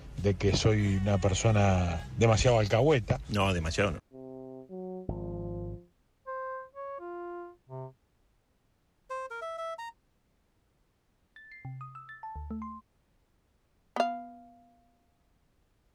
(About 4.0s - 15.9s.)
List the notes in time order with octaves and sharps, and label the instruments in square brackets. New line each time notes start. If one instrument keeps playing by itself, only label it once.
[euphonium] C3
F#3
[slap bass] G#1 [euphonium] F3
[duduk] C5
C#5
F4
C3
[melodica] C5
A#4
E5
E5
A#5
[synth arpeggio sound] A6
C7
C3
D#6
E6
A6
A5
D2
A3
C6
[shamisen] B3 F5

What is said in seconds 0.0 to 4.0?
de que soy una persona demasiado alcahueta. No, demasiado no.